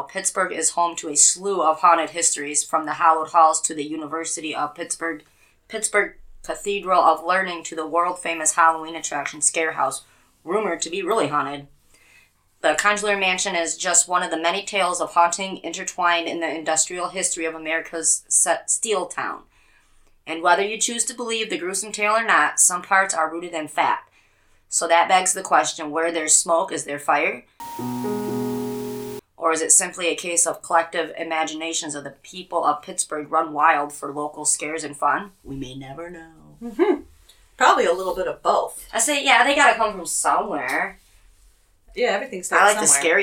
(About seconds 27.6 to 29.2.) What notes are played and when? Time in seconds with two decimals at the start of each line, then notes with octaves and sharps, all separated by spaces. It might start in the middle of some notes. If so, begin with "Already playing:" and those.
Already playing: A#5
27.79 B2
28.04 G#3
28.28 B2